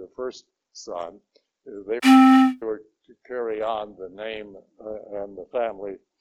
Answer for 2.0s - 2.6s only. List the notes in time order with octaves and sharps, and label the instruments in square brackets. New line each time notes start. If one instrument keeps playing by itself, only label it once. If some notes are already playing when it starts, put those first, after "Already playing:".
[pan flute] C4